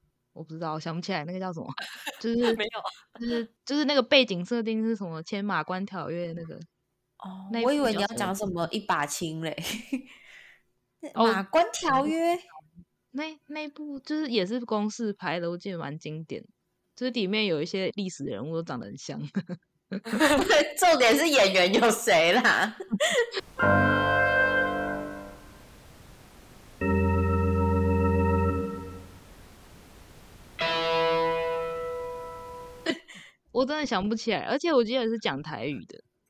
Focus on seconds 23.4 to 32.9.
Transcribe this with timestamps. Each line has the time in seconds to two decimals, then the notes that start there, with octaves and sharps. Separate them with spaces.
23.59 G1 C5 F6
26.81 F2 G3 C#4 A#4 A#5 E6
30.61 B4 E5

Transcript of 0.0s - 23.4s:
我不知道，想不起来那个叫什么。就是没有，就是就是那个背景设定是什么？千马关条约那个。哦我以为你要讲什么一把青嘞。哦马关条约，那那部就是也是公式牌的，我记得蛮经典。就是里面有一些历史人物都长得很像，重点是演员有谁啦？